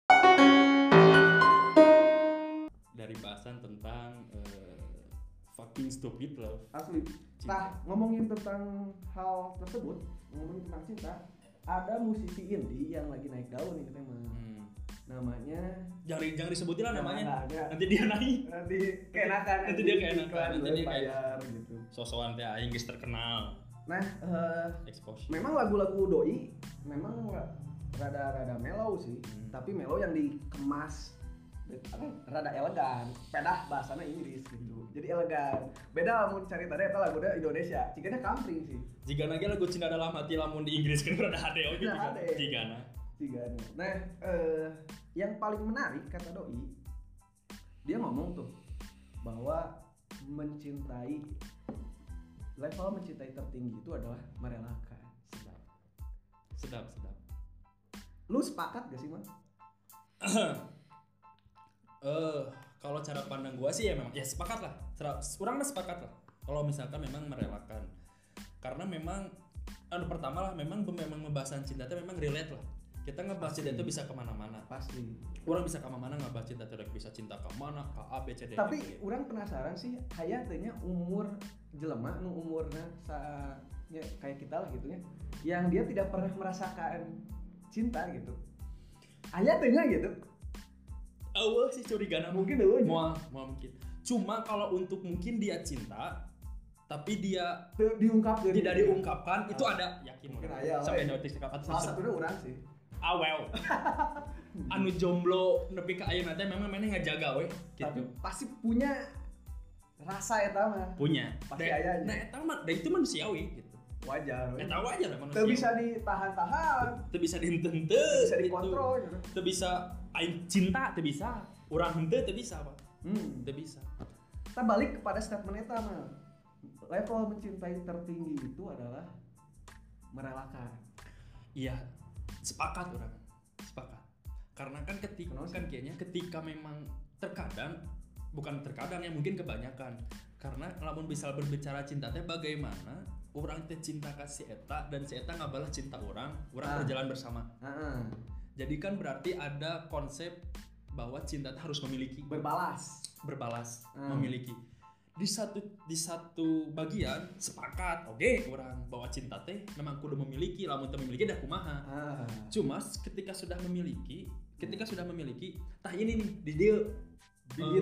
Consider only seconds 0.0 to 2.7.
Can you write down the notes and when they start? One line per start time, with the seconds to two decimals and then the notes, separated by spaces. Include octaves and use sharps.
0.10 F#5
0.23 F#4
0.38 C#4
0.92 A1
1.14 F#6
1.41 C6
1.76 D#4